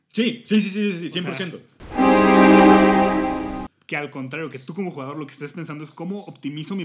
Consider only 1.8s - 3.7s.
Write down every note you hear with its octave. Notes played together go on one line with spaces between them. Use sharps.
G3 C4 D#4 E4 G4 G#4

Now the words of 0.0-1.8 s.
Sí, sí, sí, sí, sí, O sea, 100%.